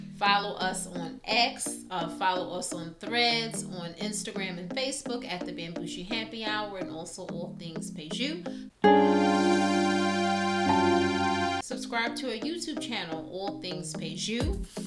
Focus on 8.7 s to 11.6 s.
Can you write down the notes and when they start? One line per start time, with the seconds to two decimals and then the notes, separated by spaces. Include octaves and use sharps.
8.84 G2 C#4 D4 F4 G#4 G5
10.66 F#2 A5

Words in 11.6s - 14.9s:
Subscribe to our YouTube channel, All Things Peju.